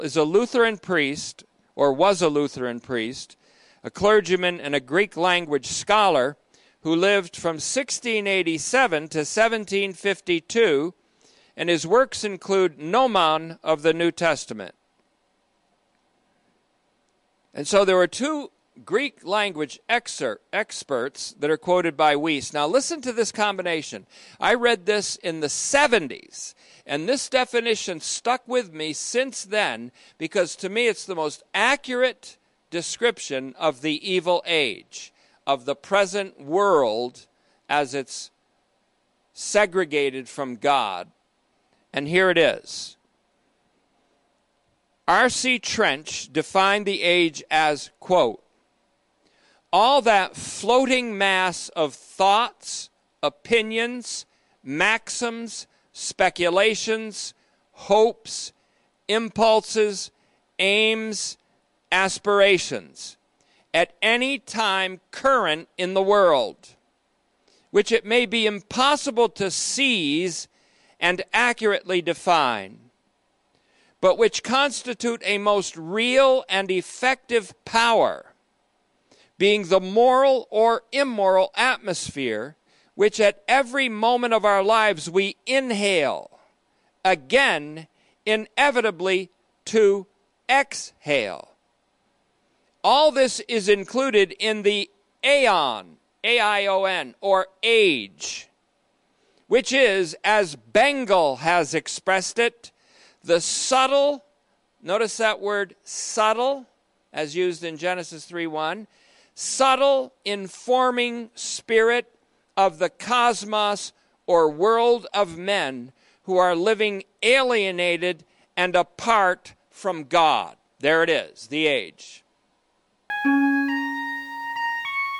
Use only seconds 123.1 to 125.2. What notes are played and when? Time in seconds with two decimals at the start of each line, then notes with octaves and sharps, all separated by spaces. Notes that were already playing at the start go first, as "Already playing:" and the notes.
Already playing: G#5
123.25 C#4
123.68 A#5
124.56 A#5
124.85 C#6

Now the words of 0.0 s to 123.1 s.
is a Lutheran priest, or was a Lutheran priest, a clergyman and a Greek language scholar who lived from 1687 to 1752, and his works include Gnomon of the New Testament. And so there were two Greek language excer- experts that are quoted by Wuest. Now, listen to this combination. I read this in the 70s, and this definition stuck with me since then because to me it's the most accurate description of the evil age, of the present world as it's segregated from God. And here it is. R.C. Trench defined the age as, quote, all that floating mass of thoughts, opinions, maxims, speculations, hopes, impulses, aims, aspirations at any time current in the world, which it may be impossible to seize and accurately define, but which constitute a most real and effective power being the moral or immoral atmosphere which at every moment of our lives we inhale, again, inevitably to exhale. All this is included in the aeon, A I O N, or age, which is, as Bengel has expressed it, the subtle, notice that word subtle, as used in Genesis 3 1 subtle, informing spirit of the cosmos or world of men who are living alienated and apart from God. There it is, the age.